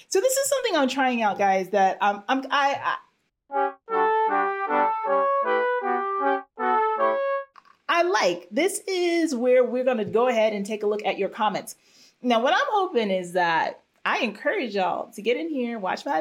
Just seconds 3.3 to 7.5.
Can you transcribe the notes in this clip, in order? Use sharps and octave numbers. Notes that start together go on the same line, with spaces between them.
C#4 G4
G3 D4 F#4 A4
G3 D4 F#4 G4
G3 B3 D4 F#4 A4
G3 C#4 G4 C#5
A3 E4 G4 B4
B3 F#4 G4
C#4 G4
B3 F#4 A4
A3 E4 G4 C#5